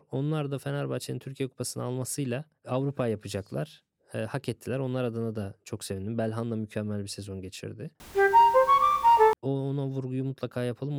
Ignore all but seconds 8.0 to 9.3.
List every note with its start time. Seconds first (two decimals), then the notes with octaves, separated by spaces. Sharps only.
8.15 G4
8.33 A#5
8.54 C5
8.67 C#6
8.81 D6
9.03 A#5
9.18 A4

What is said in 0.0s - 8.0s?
Onlar da Fenerbahçe'nin Türkiye Kupası'nı almasıyla Avrupa yapacaklar. E, hak ettiler. Onlar adına da çok sevindim. Belhan da mükemmel bir sezon geçirdi.